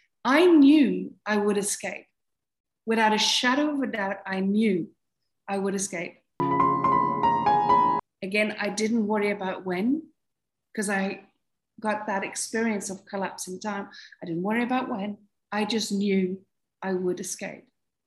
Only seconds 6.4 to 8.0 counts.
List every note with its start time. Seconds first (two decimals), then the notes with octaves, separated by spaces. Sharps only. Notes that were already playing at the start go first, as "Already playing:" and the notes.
Already playing: C#3 F3 B5
6.51 B5
6.60 C6
6.84 C6
6.92 B5
7.23 A#5
7.46 G#5
7.69 B5